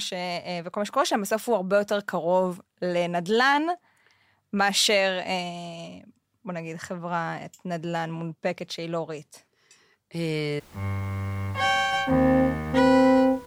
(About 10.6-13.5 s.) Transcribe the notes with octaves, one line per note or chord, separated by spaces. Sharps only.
G2
C#5 G5
D#2 C4
C4 B4